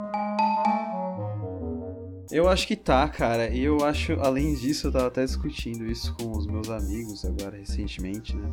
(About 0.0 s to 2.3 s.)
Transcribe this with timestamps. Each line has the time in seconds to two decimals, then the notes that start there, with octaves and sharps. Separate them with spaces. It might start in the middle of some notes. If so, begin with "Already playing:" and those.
Already playing: G#3
0.14 G#5
0.39 A5
0.56 G#3
0.64 A3 G#5
0.90 F#3
1.15 G#2
1.41 F#2
1.60 E2
1.79 F#2
1.97 F#2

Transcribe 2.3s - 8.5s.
Eu acho que tá, cara. E eu acho, além disso, eu tava até discutindo isso com os meus amigos agora recentemente, né?